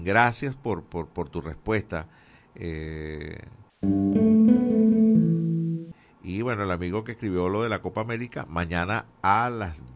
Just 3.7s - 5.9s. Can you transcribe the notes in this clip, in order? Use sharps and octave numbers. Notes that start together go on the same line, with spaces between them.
G2
A3
B3
A3
A3
E3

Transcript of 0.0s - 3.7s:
Gracias por, por, por tu respuesta. Eh,